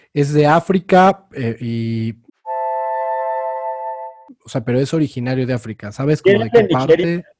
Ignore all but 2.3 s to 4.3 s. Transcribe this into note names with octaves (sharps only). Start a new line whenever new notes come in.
C5 E5 A5